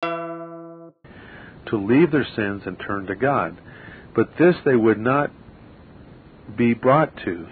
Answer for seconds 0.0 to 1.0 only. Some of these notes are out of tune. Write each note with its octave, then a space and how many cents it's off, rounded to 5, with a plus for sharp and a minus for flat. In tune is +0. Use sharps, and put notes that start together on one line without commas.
E3 +20 E4 +0 E5 +45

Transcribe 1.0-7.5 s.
to leave their sins and turn to God. But this they would not be brought to.